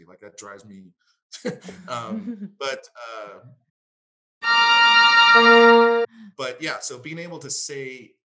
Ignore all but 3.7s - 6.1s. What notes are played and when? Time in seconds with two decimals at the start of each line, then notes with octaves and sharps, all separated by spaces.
4.45 A#5 D6 F6
5.35 A#3